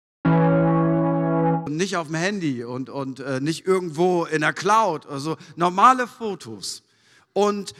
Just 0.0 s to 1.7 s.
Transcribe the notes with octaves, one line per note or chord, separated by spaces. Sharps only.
E3 C#4